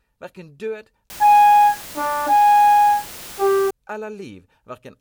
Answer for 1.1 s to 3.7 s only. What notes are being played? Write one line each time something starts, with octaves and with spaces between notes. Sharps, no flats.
G#5
D4
G#5
G4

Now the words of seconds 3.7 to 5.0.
eller liv, verken